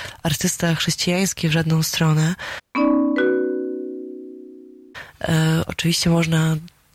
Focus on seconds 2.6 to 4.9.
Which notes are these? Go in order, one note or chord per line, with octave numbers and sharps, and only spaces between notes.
B3 C#4 D#4 D5
F#4 B4